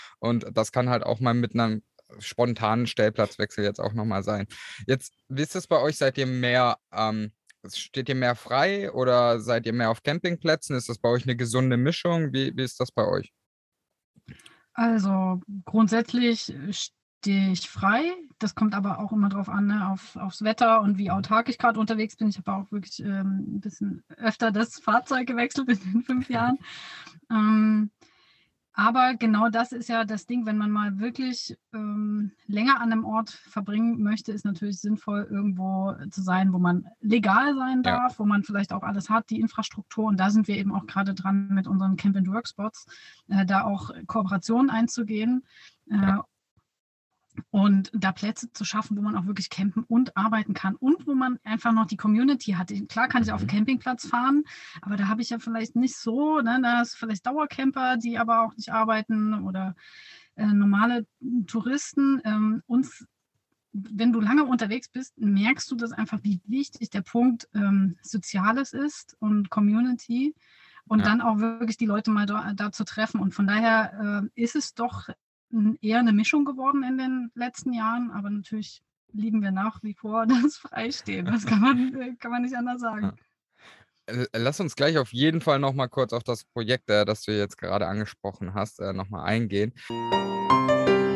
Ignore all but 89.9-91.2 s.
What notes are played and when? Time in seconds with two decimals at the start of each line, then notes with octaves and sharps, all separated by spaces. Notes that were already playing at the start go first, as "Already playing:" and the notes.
Already playing: A#2 A#5
90.12 G3 A#5
90.50 C3 C6
90.68 D5
90.87 G3 G4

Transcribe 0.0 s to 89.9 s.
Und das kann halt auch mal mit einem spontanen Stellplatzwechsel jetzt auch nochmal sein. Jetzt, wie ist es bei euch? Seid ihr mehr, ähm, steht ihr mehr frei oder seid ihr mehr auf Campingplätzen? Ist das bei euch eine gesunde Mischung? Wie, wie ist das bei euch? Also grundsätzlich stehe ich frei. Das kommt aber auch immer drauf an, ne, auf, aufs Wetter und wie autark ich gerade unterwegs bin. Ich habe auch wirklich ähm, ein bisschen öfter das Fahrzeug gewechselt in den fünf Jahren. Ähm, aber genau das ist ja das Ding, wenn man mal wirklich ähm, länger an einem Ort verbringen möchte, ist natürlich sinnvoll, irgendwo zu sein, wo man legal sein darf, ja. wo man vielleicht auch alles hat, die Infrastruktur. Und da sind wir eben auch gerade dran mit unseren Camp and Work Spots, äh, da auch Kooperationen einzugehen. Äh, ja und da Plätze zu schaffen, wo man auch wirklich campen und arbeiten kann und wo man einfach noch die Community hat. Klar kann ich auf den mhm. Campingplatz fahren, aber da habe ich ja vielleicht nicht so, ne, da ist vielleicht Dauercamper, die aber auch nicht arbeiten oder äh, normale Touristen. Ähm, uns, wenn du lange unterwegs bist, merkst du das einfach, wie wichtig der Punkt ähm, Soziales ist und Community und ja. dann auch wirklich die Leute mal da, da zu treffen. Und von daher äh, ist es doch eher eine Mischung geworden in den letzten Jahren, aber natürlich lieben wir nach wie vor das Freistehen. Das kann man, kann man nicht anders sagen. Äh, lass uns gleich auf jeden Fall nochmal kurz auf das Projekt, äh, das du jetzt gerade angesprochen hast, äh, nochmal eingehen.